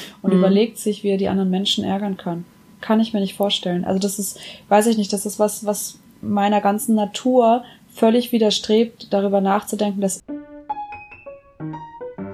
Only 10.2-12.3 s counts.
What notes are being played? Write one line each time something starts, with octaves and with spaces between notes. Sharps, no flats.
D4
G#5
D#7
E7
C#5
D#3
A#5
B4
G2